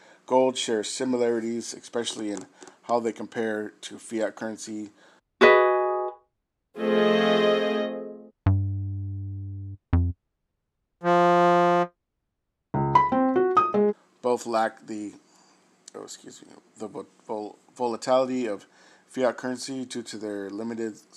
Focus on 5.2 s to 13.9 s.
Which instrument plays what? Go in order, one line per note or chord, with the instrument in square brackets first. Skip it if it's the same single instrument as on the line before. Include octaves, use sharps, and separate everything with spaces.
[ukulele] F#4 G#4 B4 D#5
[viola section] F3 A3 C4 G#4 D#5
[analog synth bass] G2
F2
[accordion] F3
[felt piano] C#2
B5
C4
F#4
D#6
G#3